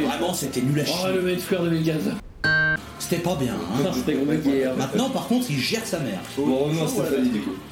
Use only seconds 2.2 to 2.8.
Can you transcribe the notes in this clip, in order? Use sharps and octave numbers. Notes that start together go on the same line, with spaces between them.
D#3 G6